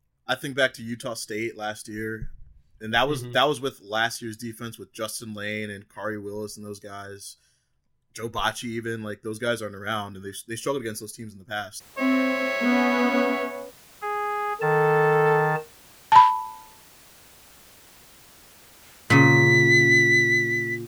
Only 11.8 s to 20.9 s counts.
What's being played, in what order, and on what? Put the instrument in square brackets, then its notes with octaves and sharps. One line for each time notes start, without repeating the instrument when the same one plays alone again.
[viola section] C4 [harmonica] C#5 E5
[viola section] B3 C#4
[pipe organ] G#4
[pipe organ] D#3 A5 [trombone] A4
[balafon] A5 B5
[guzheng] A#2 C#3 [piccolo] B6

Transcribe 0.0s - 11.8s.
I think back to Utah State last year, and that was Mhm. that was with last year's defense with Justin Layne and Khari Willis and those guys, Joe Bachie even like those guys aren't around, and they they struggled against those teams in the past.